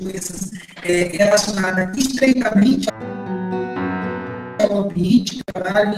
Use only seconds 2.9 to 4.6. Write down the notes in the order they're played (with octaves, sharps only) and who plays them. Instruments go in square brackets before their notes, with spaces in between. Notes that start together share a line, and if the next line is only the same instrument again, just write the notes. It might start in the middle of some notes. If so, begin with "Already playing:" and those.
Already playing: [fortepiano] A2
[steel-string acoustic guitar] G3 B3
F#3
B3 F#4
[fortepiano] F#2 [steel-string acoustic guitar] F#3
[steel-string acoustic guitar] B3 F#4 A4
B2